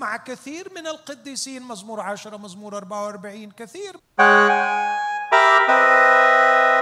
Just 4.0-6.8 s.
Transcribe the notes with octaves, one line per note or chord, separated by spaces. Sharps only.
G#3 C#5 F#5 G5
G#5
G4 A#4 E5 A#5 B5 D6
C4 B4 D#5 E5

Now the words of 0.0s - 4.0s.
مع كثير من القديسين مزمور عشرة مزمور أربعة وأربعين كثير